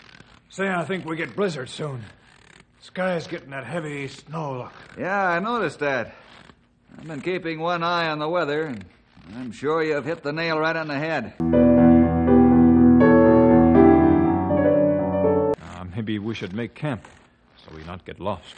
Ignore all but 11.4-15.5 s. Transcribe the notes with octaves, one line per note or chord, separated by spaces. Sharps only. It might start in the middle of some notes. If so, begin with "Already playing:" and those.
Already playing: E2
B2 B4 D5
E2
E2
B2 G4 B4
E2
B2
E2 A4 C#5
B2
E2
D3 E4 G4
F#2
F#2
D3 D5
C#5
B4 D5
F#2
F#2
D5
D3 A4 C#5